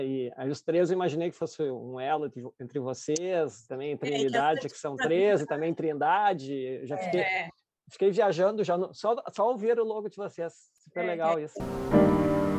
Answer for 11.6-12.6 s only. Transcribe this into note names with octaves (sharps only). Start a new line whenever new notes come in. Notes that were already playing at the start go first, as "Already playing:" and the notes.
Already playing: C2 C3 F#3 A#3
G2 D#3 G3 A#3 D4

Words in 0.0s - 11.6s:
E aí os três eu imaginei que fosse um elo entre vocês, também Trindade, que são três, e também Trindade. Já fiquei, é. fiquei viajando, já no, só, só ouvir o logo de vocês. Super é, legal é isso.